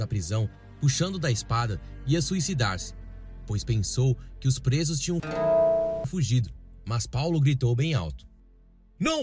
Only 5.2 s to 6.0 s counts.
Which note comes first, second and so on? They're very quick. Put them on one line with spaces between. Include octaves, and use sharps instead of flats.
D#3 A3 F#3 E4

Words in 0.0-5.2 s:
da prisão, puxando da espada, ia suicidar-se, pois pensou que os presos tinham